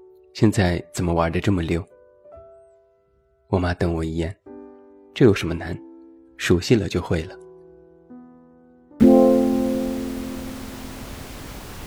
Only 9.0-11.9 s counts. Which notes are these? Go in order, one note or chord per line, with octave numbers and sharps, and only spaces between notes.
A3 C4 F4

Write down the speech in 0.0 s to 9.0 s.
现在怎么玩的这么溜？我妈瞪我一眼，这有什么难？熟悉了就会了。